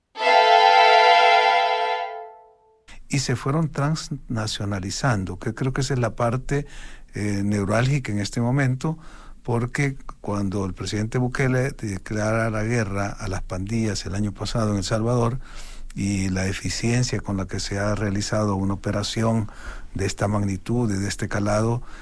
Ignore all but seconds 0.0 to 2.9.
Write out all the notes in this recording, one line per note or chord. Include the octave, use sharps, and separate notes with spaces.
A4 B4 E5 F5 G5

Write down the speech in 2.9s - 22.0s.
y se fueron transnacionalizando, que creo que esa es la parte eh, neurálgica en este momento, porque cuando el presidente Bukele declara la guerra a las pandillas el año pasado en El Salvador, y la eficiencia con la que se ha realizado una operación de esta magnitud y de este calado,